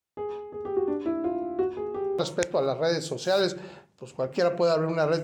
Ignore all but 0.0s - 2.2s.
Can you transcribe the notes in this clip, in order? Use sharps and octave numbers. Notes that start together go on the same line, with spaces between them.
G#4
G#4
G4
F#4
D4
E4
F4
F#4
G#4
G4